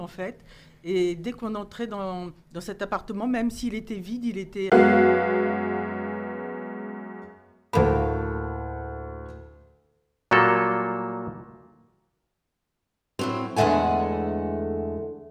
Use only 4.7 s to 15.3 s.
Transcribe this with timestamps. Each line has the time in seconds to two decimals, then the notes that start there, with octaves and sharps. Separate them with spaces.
4.72 F#2 G#3 B3 F5 F#6
7.73 D2 A2 A#3 A4 B5
10.31 A#2 F#3 G3 A#3 A4
13.19 A2 F#3 C4
13.56 E2 D3 G#3 A3 F#5 G#5